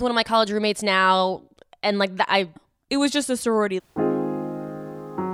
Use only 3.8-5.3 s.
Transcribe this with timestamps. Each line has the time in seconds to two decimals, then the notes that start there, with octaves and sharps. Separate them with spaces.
3.96 D#3 G#3 C4 F4 G#4
5.18 F#3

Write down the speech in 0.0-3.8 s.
one of my college roommates now and like th- I It was just a sorority